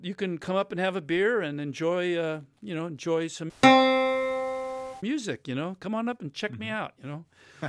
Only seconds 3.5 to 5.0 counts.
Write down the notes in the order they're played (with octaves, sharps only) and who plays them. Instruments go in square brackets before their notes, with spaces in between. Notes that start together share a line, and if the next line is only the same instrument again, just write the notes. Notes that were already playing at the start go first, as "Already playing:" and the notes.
[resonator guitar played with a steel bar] C4